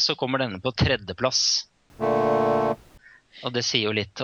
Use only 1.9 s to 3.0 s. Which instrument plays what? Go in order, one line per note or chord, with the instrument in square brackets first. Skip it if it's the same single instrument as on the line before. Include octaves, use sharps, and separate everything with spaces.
[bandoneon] A#2 D3 A3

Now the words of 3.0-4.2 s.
Og det sier jo litt